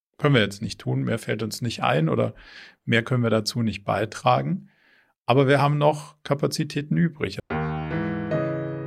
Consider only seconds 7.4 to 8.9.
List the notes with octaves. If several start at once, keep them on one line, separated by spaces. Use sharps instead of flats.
D#2 D#3
G#2 E3
C#3 E3 D#5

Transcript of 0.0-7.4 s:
können wir jetzt nicht tun, mehr fällt uns nicht ein oder mehr können wir dazu nicht beitragen. Aber wir haben noch Kapazitäten übrig.